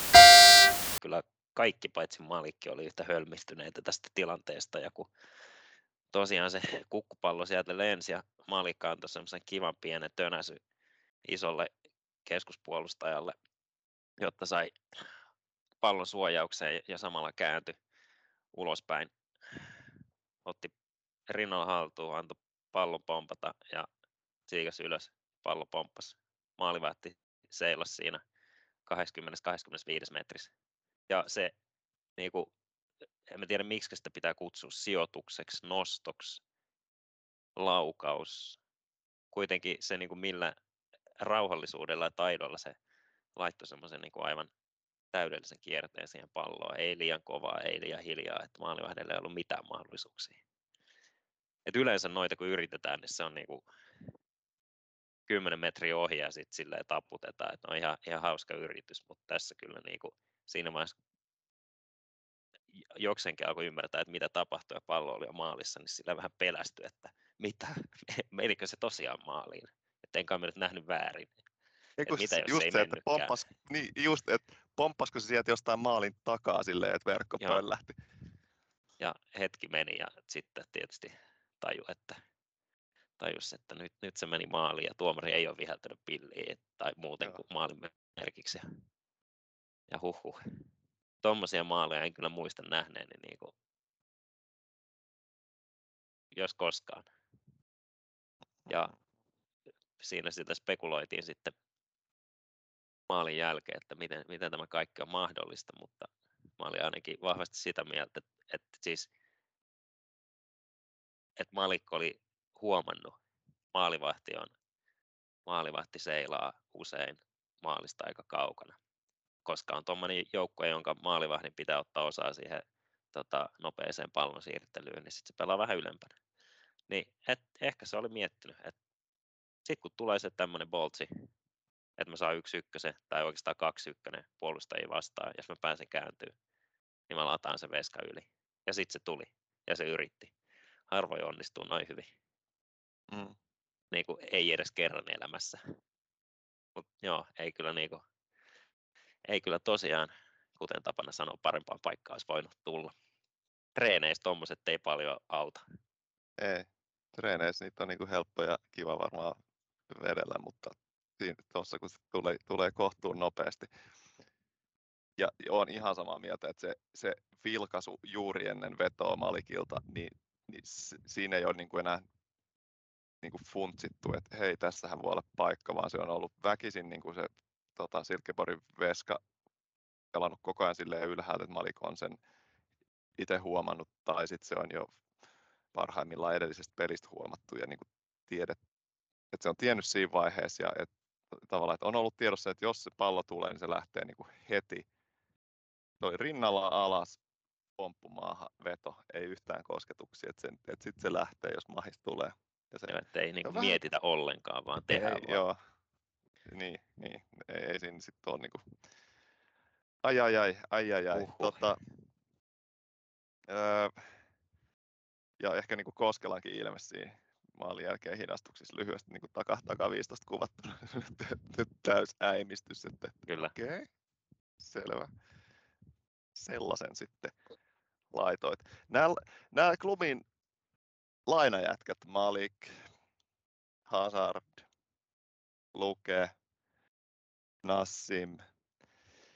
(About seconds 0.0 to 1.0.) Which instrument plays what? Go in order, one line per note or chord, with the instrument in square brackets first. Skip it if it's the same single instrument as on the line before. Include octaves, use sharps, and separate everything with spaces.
[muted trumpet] G4 [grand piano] F5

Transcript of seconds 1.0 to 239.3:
kyllä kaikki paitsi Malikki oli yhtä hölmistyneitä tästä tilanteesta ja kun tosiaan se kukkupallo sieltä lensi ja Malikka antoi semmoisen kivan pienen tönäsy isolle keskuspuolustajalle, jotta sai pallon suojaukseen ja samalla kääntyi ulospäin, otti rinnon haltuun, antoi pallon pompata ja siikas ylös, pallo pomppasi. Maalivahti seilas siinä 20-25 metrissä. Ja se, niin kuin, en tiedä miksi sitä pitää kutsua sijoitukseksi, nostoksi, laukaus. Kuitenkin se, niin kuin millä rauhallisuudella ja taidolla se laittoi semmoisen niin aivan täydellisen kierteen siihen palloon. Ei liian kovaa, ei liian hiljaa, että maalivahdelle ei ollut mitään mahdollisuuksia. Et yleensä noita kun yritetään, niin se on niinku 10 metriä ohi ja sitten silleen taputetaan, että on ihan, ihan hauska yritys, mutta tässä kyllä niinku, siinä vaiheessa jokseenkin alkoi ymmärtää, että mitä tapahtui ja pallo oli jo maalissa, niin sillä vähän pelästyi, että mitä, menikö se tosiaan maaliin, että enkä nyt nähnyt väärin. Eiku, mitä jos just ei se, että pomppas, niin, just, että pomppasko se sieltä jostain maalin takaa silleen, että verkko Joo. pöllähti. Ja hetki meni ja sitten tietysti taju, että tajus, että nyt, nyt se meni maaliin ja tuomari ei ole viheltänyt pilliä tai muuten Joo. kuin maalin merkiksi. Ja, ja huhhuh. Tuommoisia maaleja en kyllä muista nähneeni niin kuin, jos koskaan. Ja siinä sitä spekuloitiin sitten maalin jälkeen, että miten, miten tämä kaikki on mahdollista, mutta Mä olin ainakin vahvasti sitä mieltä, että, että siis että Malik oli huomannut, maalivahti on, maalivahti seilaa usein maalista aika kaukana, koska on tuommoinen joukko, jonka maalivahdin pitää ottaa osaa siihen tota, nopeeseen pallon siirtelyyn, niin sitten se pelaa vähän ylempänä. Niin et, ehkä se oli miettinyt, että sitten kun tulee se tämmöinen boltsi, että mä saan yksi ykkösen tai oikeastaan kaksi ykkönen puolustajia vastaan, jos mä pääsen kääntyä, niin mä lataan se veska yli. Ja sitten se tuli ja se yritti. Harvoin onnistuu noin hyvin. Mm. Niin kuin ei edes kerran elämässä. Mutta joo, ei kyllä, niin kuin, ei kyllä tosiaan, kuten tapana sanoa, parempaan paikkaan olisi voinut tulla. Treeneissä tuommoiset ei paljon auta. Ei, treeneissä niitä on niin kuin helppo ja kiva varmaan vedellä, mutta tuossa kun se tulee, tulee kohtuun nopeasti. Ja olen ihan samaa mieltä, että se, se vilkaisu juuri ennen vetoa Malikilta, niin, niin siinä ei ole niin kuin enää niin kuin funtsittu, että hei, tässähän voi olla paikka, vaan se on ollut väkisin niin kuin se tota, Silkeborgin veska pelannut koko ajan silleen ylhäältä, että Malik on sen itse huomannut, tai sitten se on jo parhaimmillaan edellisestä pelistä huomattu ja niin kuin tiedet, että se on tiennyt siinä vaiheessa ja että tavallaan, että on ollut tiedossa, että jos se pallo tulee, niin se lähtee niin kuin heti toi rinnalla alas, pomppumaahan, veto, ei yhtään kosketuksia, että, sen, että sitten se lähtee, jos mahis tulee. Ja se, joo, että ei niin kuin mietitä vähän... ollenkaan, vaan tehdään ei, vaan. Joo, niin, niin, ei, ei siinä sitten ole niin kuin, ai ai ai, ai ai. Ai, tota, öö, ja ehkä niin kuin Koskelankin ilme siinä maalin jälkeen hidastuksissa lyhyesti niin kuin taka, taka 15 kuvattu. Nyt täys äimistys, että Kyllä. okei, okay, selvä. Sellaisen sitten laitoit. Nämä, nämä klubin lainajätkät, Malik, Hazard, Luke, Nassim,